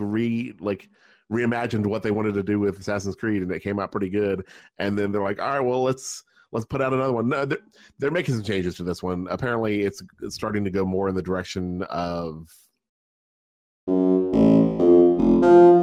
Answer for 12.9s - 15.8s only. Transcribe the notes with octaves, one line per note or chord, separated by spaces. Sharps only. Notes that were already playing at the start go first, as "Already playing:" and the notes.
F#2
A1
F2
F1
F3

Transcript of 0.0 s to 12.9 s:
re like reimagined what they wanted to do with Assassin's Creed and it came out pretty good. And then they're like, all right, well let's let's put out another one. No, they're, they're making some changes to this one. Apparently, it's, it's starting to go more in the direction of,